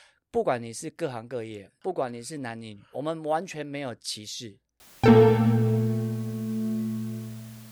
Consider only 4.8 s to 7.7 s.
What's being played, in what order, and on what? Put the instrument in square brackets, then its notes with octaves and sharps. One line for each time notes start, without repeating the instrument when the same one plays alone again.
[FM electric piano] A#2 A3 [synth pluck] A#3 A4 G5